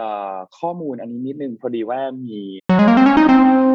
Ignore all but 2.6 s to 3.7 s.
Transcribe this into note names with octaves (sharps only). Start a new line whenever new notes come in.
F#3
G#3
A#3
C4
C#4
D#4
C4